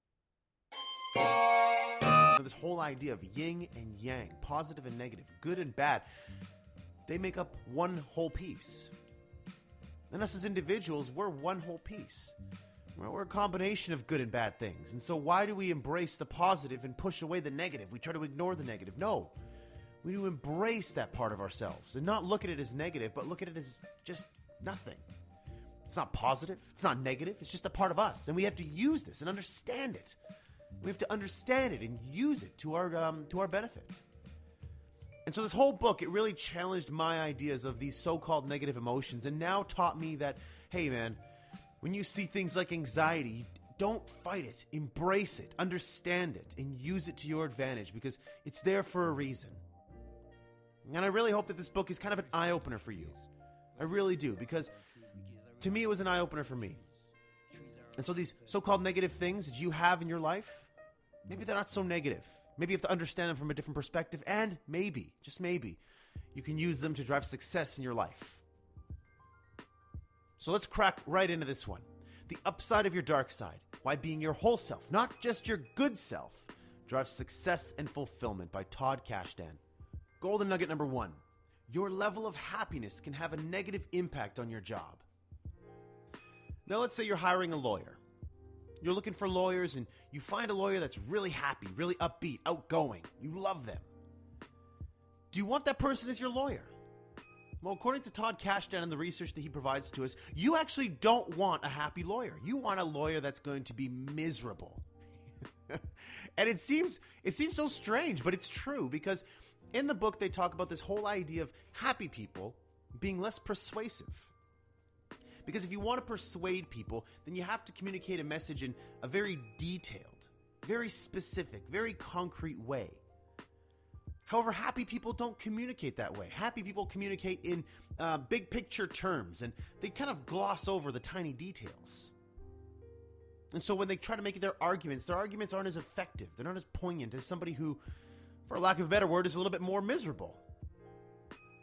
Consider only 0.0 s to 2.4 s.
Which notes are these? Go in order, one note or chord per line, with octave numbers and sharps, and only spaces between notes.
C6
A#3 C#5 F5 G5 A#5 C#7
D#2 D5 D#5 G5 D#6 E6